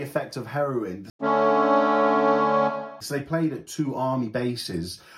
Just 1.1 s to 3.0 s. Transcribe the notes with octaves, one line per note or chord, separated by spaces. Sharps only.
D3 A3 C#4